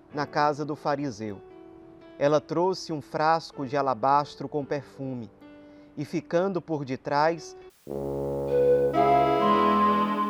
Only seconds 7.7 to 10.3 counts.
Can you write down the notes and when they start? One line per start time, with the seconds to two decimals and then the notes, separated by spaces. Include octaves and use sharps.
7.88 C#2
8.48 B4
8.94 C#2 E4 G#4 F5
9.40 E2 G#3 D4 C6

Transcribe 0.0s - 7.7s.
na casa do fariseu. Ela trouxe um frasco de alabastro com perfume e, ficando por detrás,